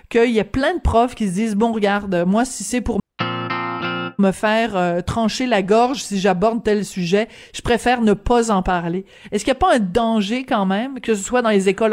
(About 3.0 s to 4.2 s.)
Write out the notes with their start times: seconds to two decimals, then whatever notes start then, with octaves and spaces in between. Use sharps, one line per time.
3.20 A#2 F3 C4
3.50 A#2 F3 C4
3.80 A#2 F3 C4